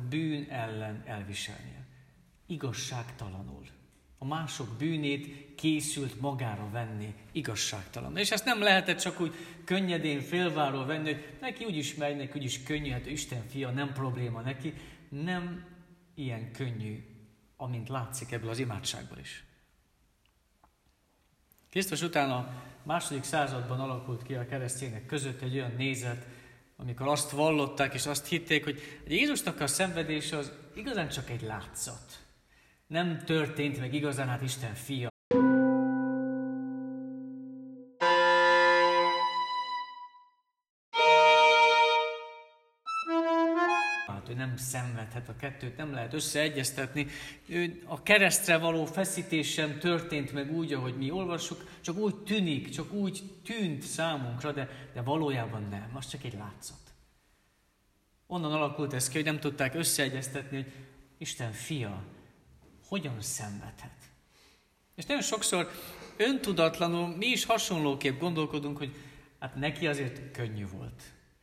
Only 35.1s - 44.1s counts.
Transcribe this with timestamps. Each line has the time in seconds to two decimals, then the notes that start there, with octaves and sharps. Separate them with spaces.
35.31 C4 B4
38.02 F3 B5
40.94 A#4 D#5
42.87 E6
43.07 E4
43.23 E4
43.55 F4
43.68 G#5